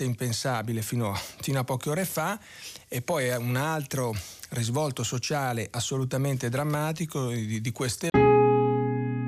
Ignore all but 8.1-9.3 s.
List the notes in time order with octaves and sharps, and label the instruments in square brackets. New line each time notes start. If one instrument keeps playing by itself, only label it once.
[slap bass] B2 G#3 C#4 [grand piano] G#4